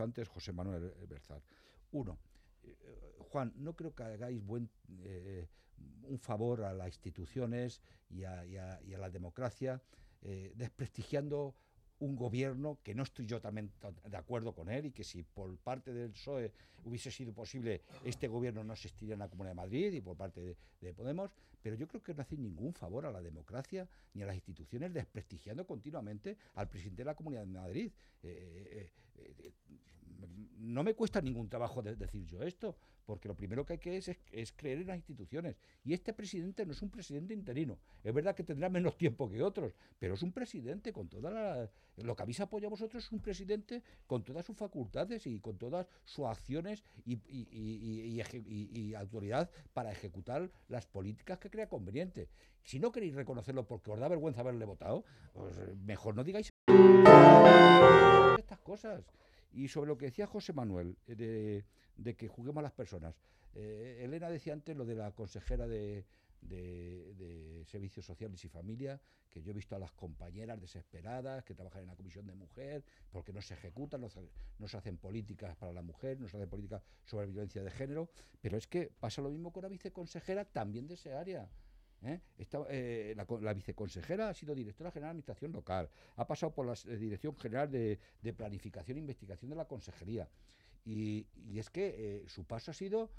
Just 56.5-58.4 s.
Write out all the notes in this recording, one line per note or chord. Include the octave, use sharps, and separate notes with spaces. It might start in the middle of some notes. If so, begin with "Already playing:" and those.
B2 G3
D3 F3 G#3 E4 A4 D#5
F3 C5 F#5
E1 G4 A#4